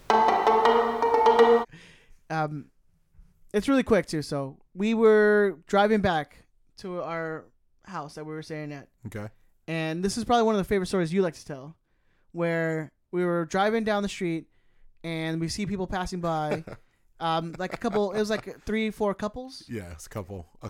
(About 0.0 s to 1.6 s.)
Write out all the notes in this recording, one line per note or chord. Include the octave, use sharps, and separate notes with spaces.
A3 A4
G3 G4
A3 A4
A#3 A#4
A#4
A4
A#3 A#4
A#3 A#4